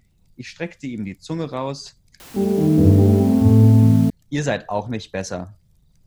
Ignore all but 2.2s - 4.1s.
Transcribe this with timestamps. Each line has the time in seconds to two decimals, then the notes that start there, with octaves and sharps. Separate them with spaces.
2.36 G3 A3
2.57 D#3
2.78 G2
2.98 G3
3.20 C4
3.40 A2
3.61 C4
3.82 E3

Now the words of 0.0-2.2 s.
Ich streckte ihm die Zunge raus.